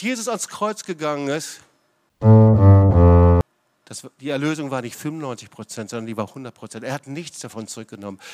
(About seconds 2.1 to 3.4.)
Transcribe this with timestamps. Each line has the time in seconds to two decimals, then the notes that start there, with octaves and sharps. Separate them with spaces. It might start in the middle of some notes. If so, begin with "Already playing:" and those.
2.23 A2
2.58 G2
2.93 F2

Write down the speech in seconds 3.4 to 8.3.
das, die Erlösung war nicht 95 Prozent, sondern die war 100 Prozent. Er hat nichts davon zurückgenommen.